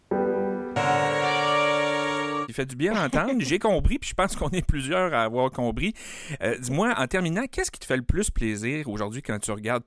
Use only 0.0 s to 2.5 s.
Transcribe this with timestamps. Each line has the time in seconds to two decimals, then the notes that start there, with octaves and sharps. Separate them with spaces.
0.11 G3 B3
0.76 D3 A#4 C5 C#5 F#5
1.25 D5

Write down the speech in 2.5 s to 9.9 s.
Il fait du bien à entendre. J'ai compris, puis je pense qu'on est plusieurs à avoir compris. Euh, dis-moi, en terminant, qu'est-ce qui te fait le plus plaisir aujourd'hui quand tu regardes